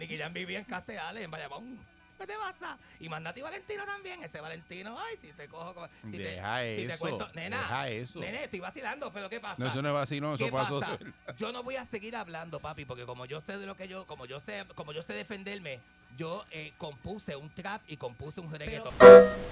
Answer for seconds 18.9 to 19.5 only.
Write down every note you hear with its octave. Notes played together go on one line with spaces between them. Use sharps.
B2 G3 B3 E4 D#5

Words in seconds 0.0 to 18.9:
Nicky Jan vivía en casa de Alex en Bayamón. ¿Qué te pasa? Y mandate Valentino también. Ese Valentino, ay, si te cojo. como- Si te- Deja si te eso, cuento, nena. deja eso. Nene, estoy vacilando, pero ¿qué pasa? No, eso no es vacilón, eso ¿Qué pasó. pasa? Yo no voy a seguir hablando, papi, porque como yo sé de lo que yo, como yo sé, como yo sé defenderme, yo eh, compuse un trap y compuse un Pero reggaetón.